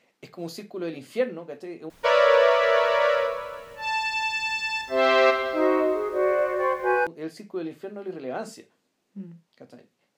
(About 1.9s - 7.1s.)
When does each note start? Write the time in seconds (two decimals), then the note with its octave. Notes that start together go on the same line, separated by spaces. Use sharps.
2.03 A#4 B4 C#5 D5 E5 B5
3.77 A5
4.90 C4 G4 C5 E5
5.52 D#4 F#4 C5 D#5
5.91 G#4
6.11 F#4 C5 D5
6.57 C5 D5 G5 C#6
6.81 F#4 B4 G#5 G6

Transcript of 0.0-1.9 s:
es como un círculo del infierno, ¿cachai?